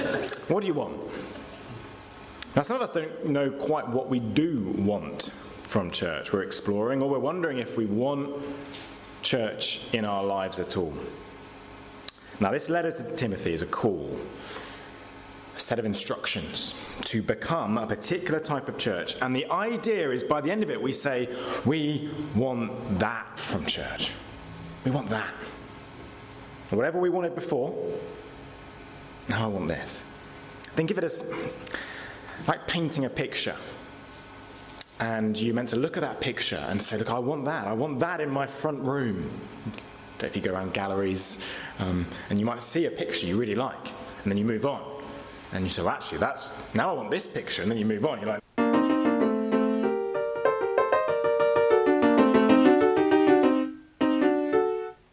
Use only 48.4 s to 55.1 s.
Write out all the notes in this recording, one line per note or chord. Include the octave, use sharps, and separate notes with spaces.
A#3 D4
C4 D#4
C4 D#4
A#3 D4
A3 C4
A3 C4
G4 A#4
A#4 D5
A#4
A4 C5
G4 A#4
A4 C5
C5 D#5
A#4 D5
A#4 D5
A#4 D5
A#4 D5
F#4 A4
D4 F#4
A#3 D4
A3 C4
A3 C4
C4 D#4
D4 F#4
F#4 A4
D#4 G4
D#4 G4
D4 F#4
C4 D#4
C4 D#4
D4 F#4
F#4 A4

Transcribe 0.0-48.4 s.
what do you want? Now, some of us don't know quite what we do want from church. We're exploring, or we're wondering if we want church in our lives at all. Now, this letter to Timothy is a call, a set of instructions to become a particular type of church. And the idea is by the end of it, we say, we want that from church. We want that. Whatever we wanted before, now I want this. Think of it as like painting a picture. And you're meant to look at that picture and say, Look, I want that. I want that in my front room if you go around galleries um, and you might see a picture you really like, and then you move on. And you say, well, actually, that's now I want this picture, and then you move on. You're like,